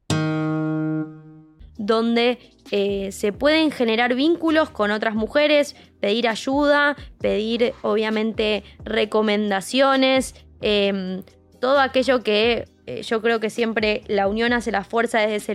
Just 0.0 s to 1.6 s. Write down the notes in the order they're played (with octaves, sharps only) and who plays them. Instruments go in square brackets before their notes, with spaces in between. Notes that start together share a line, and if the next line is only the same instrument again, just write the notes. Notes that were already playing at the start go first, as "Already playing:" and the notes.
[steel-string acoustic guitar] D#3